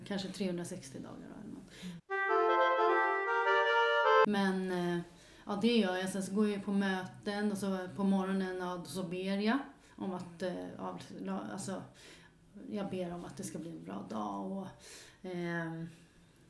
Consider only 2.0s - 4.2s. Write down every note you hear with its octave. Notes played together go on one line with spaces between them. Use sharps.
G4
F4 A4
C5 E5
C5 E5
F4 A4
G4
G4 A#4
A#4 D5
A#4 D5
A4 C5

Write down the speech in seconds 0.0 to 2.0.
Kanske 360 dagar eller något.